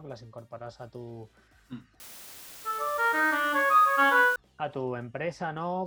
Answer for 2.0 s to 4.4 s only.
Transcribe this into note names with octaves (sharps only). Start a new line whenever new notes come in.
A4
D5
A#4
D#4
D4
C#5
D#6
C#5
C#4
B4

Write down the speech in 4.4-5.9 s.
a tu empresa, ¿no?